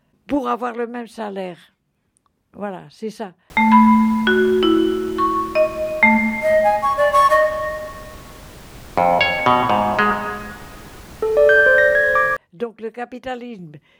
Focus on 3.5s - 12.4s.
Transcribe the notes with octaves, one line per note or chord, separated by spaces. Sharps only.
A3
B5
F#4
E4
C#6
D#5
A3
D#5
G#5
C#6
D5
C#6
D#5
F2
C#5
B2
G#2
G#3
A4
D5
G6
C5
A#6
G#6
D6